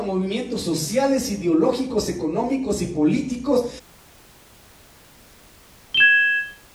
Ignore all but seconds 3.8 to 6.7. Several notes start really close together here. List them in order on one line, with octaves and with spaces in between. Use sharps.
G7 E7 G#6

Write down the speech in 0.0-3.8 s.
movimientos sociales, ideológicos, económicos y políticos,